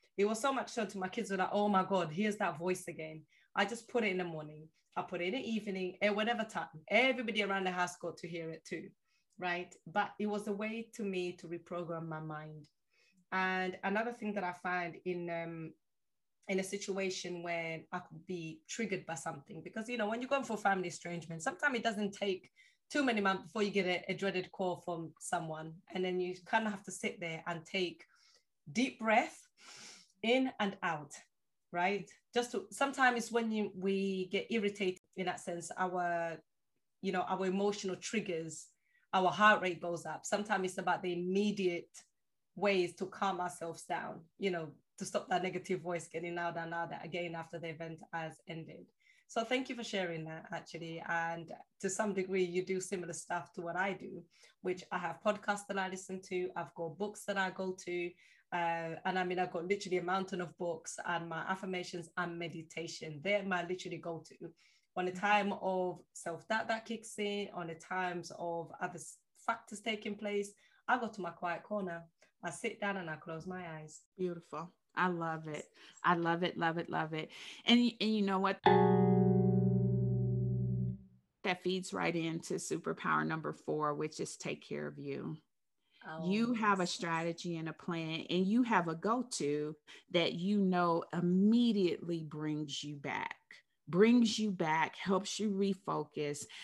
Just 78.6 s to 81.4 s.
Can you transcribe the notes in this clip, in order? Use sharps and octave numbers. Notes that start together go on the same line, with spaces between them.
B1 F#3 G3 F#4 G#4 A5